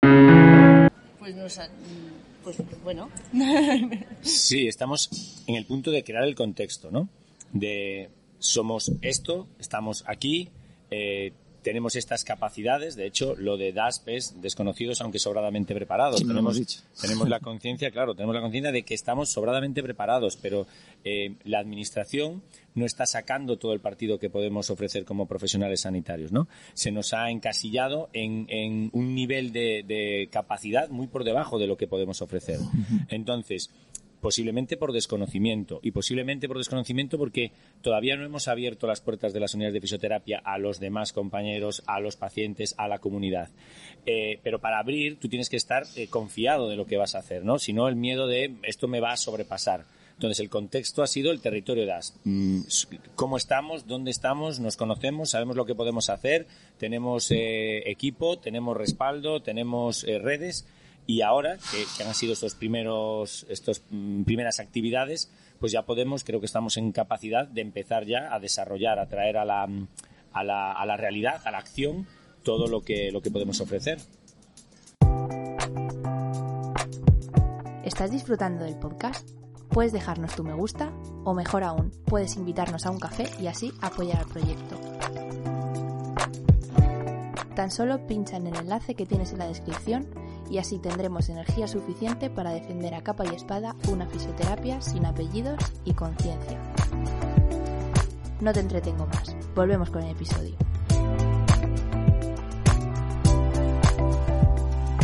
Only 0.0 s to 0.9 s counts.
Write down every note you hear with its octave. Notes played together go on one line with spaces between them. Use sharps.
C#3
E3
C#4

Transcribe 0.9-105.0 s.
pues nos... mm, Pues bueno. Sí, estamos en el punto de crear el contexto, ¿no? De somos esto, estamos aquí, eh, tenemos estas capacidades. De hecho, lo de DASP es desconocidos, aunque sobradamente preparados. Tenemos, hemos dicho. tenemos la conciencia, claro, tenemos la conciencia de que estamos sobradamente preparados, pero eh, la administración no está sacando todo el partido que podemos ofrecer como profesionales sanitarios, ¿no? Se nos ha encasillado en, en un nivel de, de capacidad muy por debajo de lo que podemos ofrecer. Entonces, posiblemente por desconocimiento y posiblemente por desconocimiento porque todavía no hemos abierto las puertas de las unidades de fisioterapia a los demás compañeros, a los pacientes, a la comunidad. Eh, pero para abrir tú tienes que estar eh, confiado de lo que vas a hacer, ¿no? Si no el miedo de esto me va a sobrepasar. Entonces el contexto ha sido el territorio DAS. Mm, ¿Cómo estamos? ¿Dónde estamos? ¿Nos conocemos? ¿Sabemos lo que podemos hacer? ¿Tenemos eh, equipo? ¿Tenemos respaldo? ¿Tenemos eh, redes? Y ahora que, han sido estos primeros estos mm, primeras actividades pues ya podemos creo que estamos en capacidad de empezar ya a desarrollar a traer a la mm, a la, a la realidad a la acción todo lo que lo que podemos ofrecer ¿Estás disfrutando del podcast? Puedes dejarnos tu me gusta o mejor aún, puedes invitarnos a un café y así apoyar al proyecto. Tan solo pincha en el enlace que tienes en la descripción y así tendremos energía suficiente para defender a capa y espada una fisioterapia sin apellidos y conciencia. No te entretengo más, volvemos con el episodio.